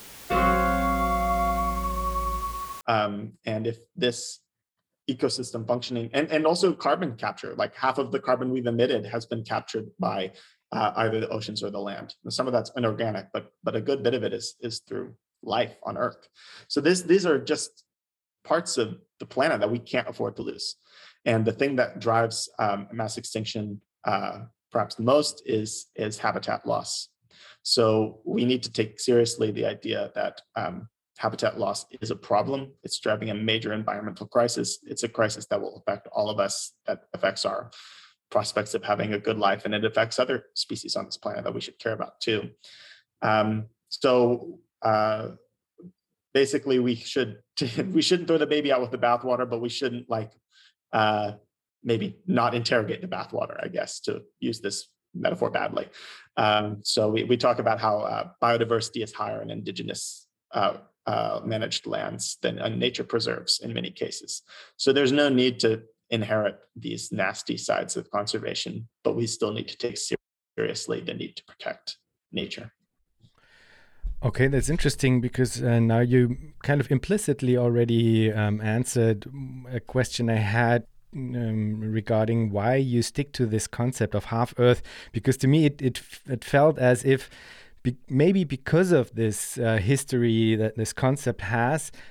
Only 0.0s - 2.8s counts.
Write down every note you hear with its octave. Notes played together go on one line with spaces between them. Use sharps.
A1 F#3 C4 F#4 F5 C#6